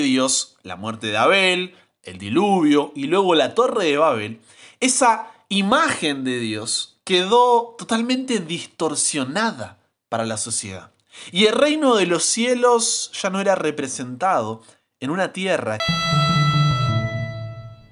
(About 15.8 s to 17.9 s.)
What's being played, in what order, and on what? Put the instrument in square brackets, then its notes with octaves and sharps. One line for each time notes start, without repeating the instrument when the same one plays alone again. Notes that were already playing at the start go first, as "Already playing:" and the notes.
Already playing: [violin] E5
[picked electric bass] E3
D3
E3
D3
D3
B2
A2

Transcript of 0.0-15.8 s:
Dios, la muerte de Abel, el diluvio y luego la torre de Babel, esa imagen de Dios quedó totalmente distorsionada para la sociedad. Y el reino de los cielos ya no era representado en una tierra